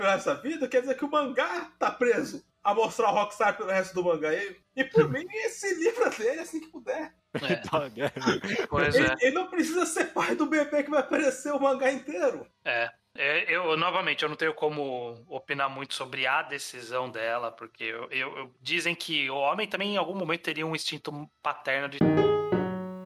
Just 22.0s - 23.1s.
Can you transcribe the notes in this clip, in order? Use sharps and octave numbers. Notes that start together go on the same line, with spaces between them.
D#3
G#4
F#3